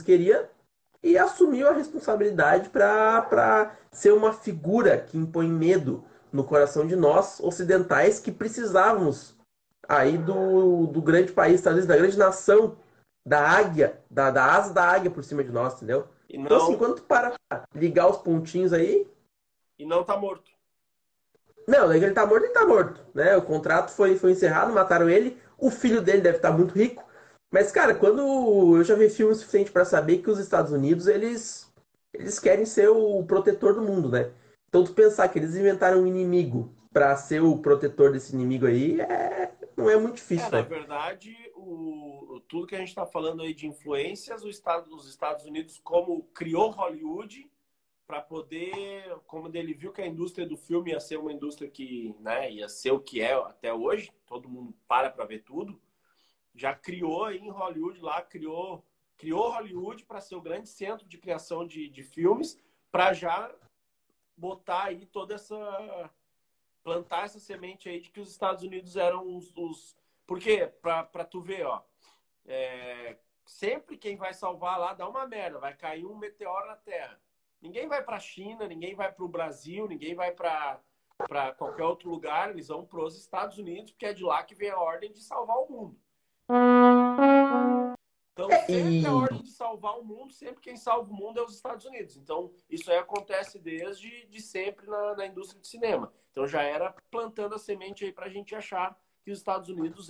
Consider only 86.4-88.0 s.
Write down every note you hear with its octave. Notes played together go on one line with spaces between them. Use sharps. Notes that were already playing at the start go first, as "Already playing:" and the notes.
B3
C#4
B3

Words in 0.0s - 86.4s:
queria e assumiu a responsabilidade para ser uma figura que impõe medo no coração de nós ocidentais que precisávamos aí do, do grande país, Unidos, da grande nação, da águia, da, da asa da águia por cima de nós, entendeu? E Então, assim, não, quando tu para ligar os pontinhos aí, e não tá morto. não, ele tá morto, ele tá morto, né? O contrato foi, foi encerrado, mataram ele, o filho dele deve estar muito rico. Mas, cara, quando eu já vi filme suficiente para saber que os Estados Unidos, eles, eles querem ser o protetor do mundo, né? Então, tu pensar que eles inventaram um inimigo para ser o protetor desse inimigo aí, é, não é muito difícil, É, na né? verdade, o, tudo que a gente está falando aí de influências, o Estado, os Estados Unidos, como criou Hollywood para poder, como ele viu que a indústria do filme ia ser uma indústria que, né, ia ser o que é até hoje, todo mundo para para ver tudo, já criou em Hollywood lá, criou, criou Hollywood para ser o grande centro de criação de, de filmes, para já botar aí toda essa plantar essa semente aí de que os Estados Unidos eram os, os... porque para tu ver, ó, é, sempre quem vai salvar lá dá uma merda, vai cair um meteoro na Terra. Ninguém vai para a China, ninguém vai para o Brasil, ninguém vai para qualquer outro lugar, eles vão para os Estados Unidos, porque é de lá que vem a ordem de salvar o mundo.